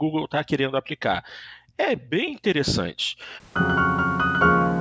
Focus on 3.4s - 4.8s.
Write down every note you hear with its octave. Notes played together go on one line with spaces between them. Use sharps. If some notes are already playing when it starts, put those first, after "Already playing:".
F2 C#3 F#3 D#6 F#6
F#6
C#6 F6
C#6 F6
D#6 F#6
F#6
D#2 C#3 F3 G#3 C#6 F6